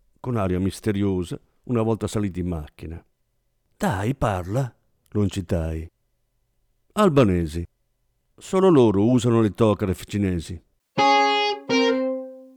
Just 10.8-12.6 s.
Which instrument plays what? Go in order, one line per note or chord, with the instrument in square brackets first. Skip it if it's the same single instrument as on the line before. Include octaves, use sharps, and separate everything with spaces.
[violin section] C#4 C#5 [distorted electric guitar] G#4
[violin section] C4 C5 [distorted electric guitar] A#4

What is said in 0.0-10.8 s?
con aria misteriosa una volta saliti in macchina. Dai, parla, lo incitai. Albanesi. Solo loro usano le Tokarev cinesi.